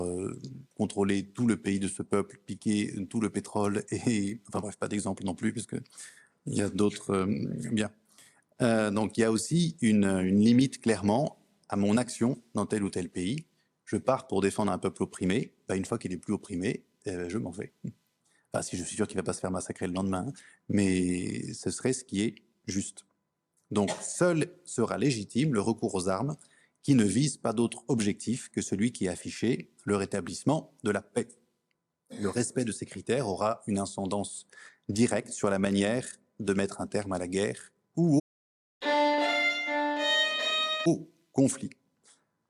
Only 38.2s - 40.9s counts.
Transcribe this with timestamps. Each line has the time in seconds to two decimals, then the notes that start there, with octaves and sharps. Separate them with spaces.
38.82 D4
39.20 F5
39.67 D4
39.98 D#5
40.40 D#5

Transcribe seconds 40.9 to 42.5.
au conflit.